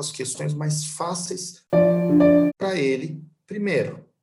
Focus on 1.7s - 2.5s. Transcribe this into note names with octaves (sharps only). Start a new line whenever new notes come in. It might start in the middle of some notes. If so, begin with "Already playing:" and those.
F3 D5
D3
D5